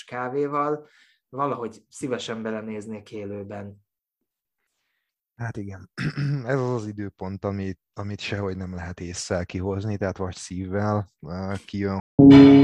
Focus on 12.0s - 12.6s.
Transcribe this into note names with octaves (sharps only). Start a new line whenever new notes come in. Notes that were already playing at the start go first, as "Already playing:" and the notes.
C#3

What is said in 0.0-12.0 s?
kávéval, valahogy szívesen belenéznék élőben. Hát igen, ez az az időpont, amit, amit sehogy nem lehet észszel kihozni, tehát vagy szívvel kijön,